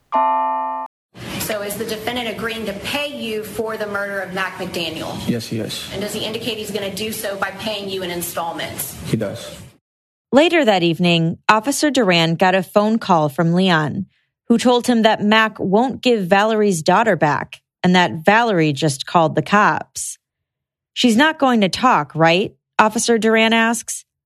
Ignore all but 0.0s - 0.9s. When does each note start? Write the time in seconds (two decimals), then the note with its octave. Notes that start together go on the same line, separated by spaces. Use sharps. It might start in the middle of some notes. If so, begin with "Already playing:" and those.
0.12 C4 E5 A5 C6 D6